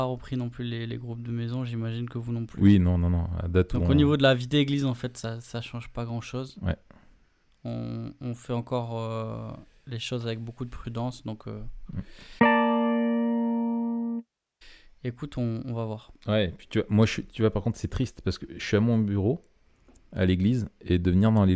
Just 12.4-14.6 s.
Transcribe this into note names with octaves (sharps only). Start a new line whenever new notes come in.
A#3 D5 A5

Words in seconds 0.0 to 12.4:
repris non plus les, les groupes de maison. J'imagine que vous non plus. oui, non, non, non. À date où Donc, on- au niveau de la vie d'église, en fait, ça, ça change pas grand chose. Ouais. On, on fait encore euh, les choses avec beaucoup de prudence. Donc, euh, Mm.